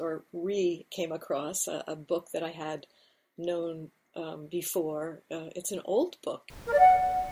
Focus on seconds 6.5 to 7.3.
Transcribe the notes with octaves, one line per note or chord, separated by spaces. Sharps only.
A#4
D5
F#5